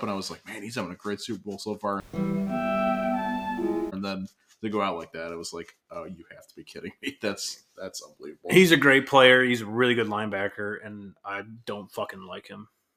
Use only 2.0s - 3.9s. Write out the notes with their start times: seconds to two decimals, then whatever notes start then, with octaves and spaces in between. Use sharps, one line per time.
2.13 E3 G3
2.49 G3 B3 E5 G5
3.15 A5
3.57 G#3 E4 F4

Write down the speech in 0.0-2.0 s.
And I was like, man, he's having a great Super Bowl so far.